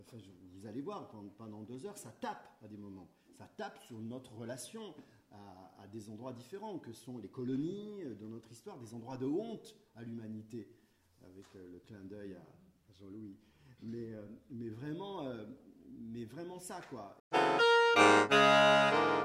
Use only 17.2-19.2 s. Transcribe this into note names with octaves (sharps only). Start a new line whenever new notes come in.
C#3 E3 F#3 B3 C4 A4
A#4
G#2 G3 A#3
C#3 G#3
G#2 D3 E3 G#3 A#3